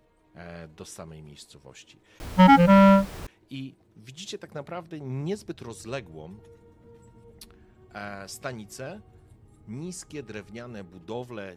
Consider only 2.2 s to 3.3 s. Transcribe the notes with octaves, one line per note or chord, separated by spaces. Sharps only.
F#3
C#4
F3
G3